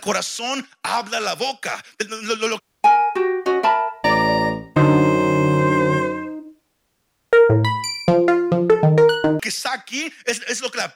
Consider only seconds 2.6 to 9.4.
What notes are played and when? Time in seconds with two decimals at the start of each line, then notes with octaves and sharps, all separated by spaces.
2.84 A#4 G#5
3.15 F#4 G4
3.46 C#4 F#4 D#5
3.63 A#4 E5 A5 B5
4.04 A1 D5 A#5
4.77 F#2 D3 D#4 C5
7.33 A#4
7.49 A2
7.65 B5
7.84 D7
8.08 F3
8.28 F4
8.52 F3
8.70 A4
8.83 D#3
8.98 A#4
9.09 F#6
9.24 D#3